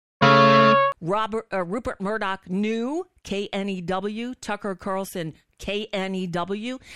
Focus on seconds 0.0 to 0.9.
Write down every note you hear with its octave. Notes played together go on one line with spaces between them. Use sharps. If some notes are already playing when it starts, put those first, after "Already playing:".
C#3 A3 C#5